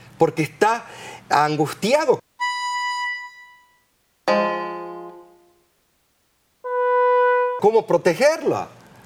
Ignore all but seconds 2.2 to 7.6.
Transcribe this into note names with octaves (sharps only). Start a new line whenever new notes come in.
B5
F3 G#3
B4